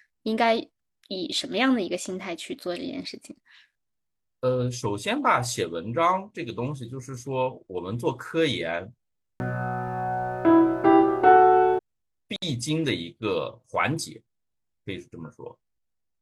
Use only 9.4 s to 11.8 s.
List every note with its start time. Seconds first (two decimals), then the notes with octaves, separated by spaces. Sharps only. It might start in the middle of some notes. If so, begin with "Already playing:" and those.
Already playing: B2 F#3
10.45 E4
10.84 E4 G4
11.23 F#4 A4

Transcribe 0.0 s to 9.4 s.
应该以什么样的一个心态去做这件事情？呃，首先吧，写文章这个东西，就是说我们做科研